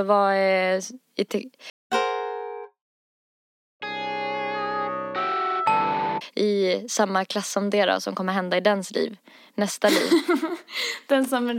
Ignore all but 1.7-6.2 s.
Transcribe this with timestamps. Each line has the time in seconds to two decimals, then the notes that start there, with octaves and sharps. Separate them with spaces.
1.92 G#4 A#4 C5 F#5
3.83 C2 D4 G#4 C#5
4.55 D#5
5.16 F#4 G4 E5
5.67 C2 G2 D3 E3 G3 A5